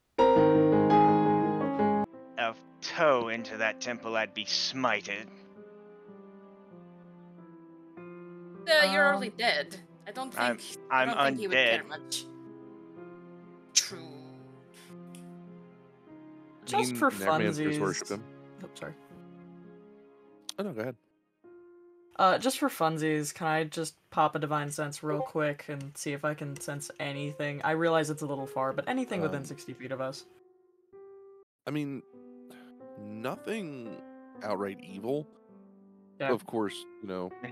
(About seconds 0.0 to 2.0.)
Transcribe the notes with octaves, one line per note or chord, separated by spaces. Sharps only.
C4 A#4 A#5
D#3
D#3
G#3
D#3 G#4 G#5
G#3
G#3
D#3
C#4
G#3